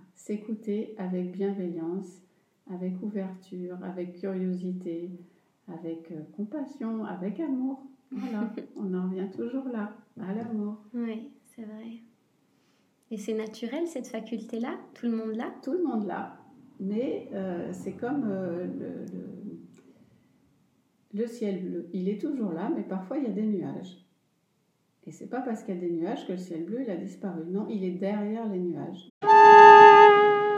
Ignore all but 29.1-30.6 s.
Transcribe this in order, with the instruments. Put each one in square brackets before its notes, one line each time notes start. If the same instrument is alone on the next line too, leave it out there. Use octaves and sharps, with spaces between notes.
[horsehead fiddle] G#4 [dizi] A5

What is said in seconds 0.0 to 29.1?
S'écouter avec bienveillance, avec ouverture, avec curiosité, avec euh, compassion, avec amour. Voilà, on en revient toujours là, à l'amour. Oui, c'est vrai. Et c'est naturel cette faculté-là? Tout le monde là Tout le monde là. Mais euh, c'est comme euh, le, le, ciel bleu. Il est toujours là, mais parfois il y a des nuages. Et c'est pas parce qu'il y a des nuages que le ciel bleu il a disparu. Non, il est derrière les nuages.